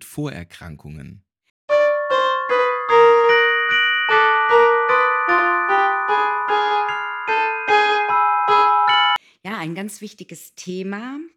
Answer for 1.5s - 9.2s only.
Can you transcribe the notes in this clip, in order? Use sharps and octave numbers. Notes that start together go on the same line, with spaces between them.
D5 C#6 F6 A6
C5 C#6 F6 A6
B4 D#6 G#6 C7
A#4 D#6 G#6 C7
F#6 A#6 D7 F#7
F#6 A#6 D7 F#7
A4 A5 D6 F#6 B6
A#4 A5 D6 F#6 B6
B4 C6 D#6 F#6 A6 D7
F4 C6 D#6 F#6 A6 D7
G4 B5 D#6 F#6
G#4 B5 D#6 F#6
G#4 F6 G#6 C7 F7
F6 G#6 C7 F7
A4 G6 C7 D#7
G#4 G6 C7 D#7
G#5 B5 E6
G#4 G#5 B5 E6
F6 A6 C#7 F#7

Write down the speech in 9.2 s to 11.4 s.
Ja, ein ganz wichtiges Thema